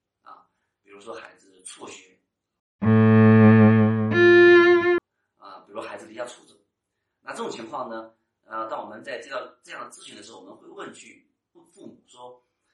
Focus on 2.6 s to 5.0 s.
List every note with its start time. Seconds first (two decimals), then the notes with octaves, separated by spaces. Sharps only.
2.84 A2
4.13 F4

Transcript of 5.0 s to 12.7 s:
啊，比如孩子离家出走，那这种情况呢，呃，当我们在接到这样的咨询的时候，我们会问去。父父母说